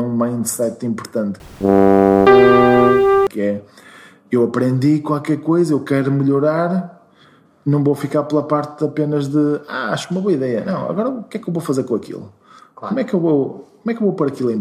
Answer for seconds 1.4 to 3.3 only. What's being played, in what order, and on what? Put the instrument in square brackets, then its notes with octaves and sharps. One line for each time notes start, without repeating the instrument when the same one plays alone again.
[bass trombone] G2
[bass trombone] B2 [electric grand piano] G4